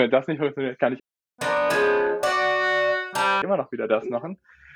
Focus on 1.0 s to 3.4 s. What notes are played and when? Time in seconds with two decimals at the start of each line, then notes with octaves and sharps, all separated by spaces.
1.41 F3 B3 D4 A#4
1.70 F3 G#3 C#4
2.23 F#4 D5 F#5
3.15 G3 C5 A5 A#5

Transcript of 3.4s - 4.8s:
immer noch wieder das machen.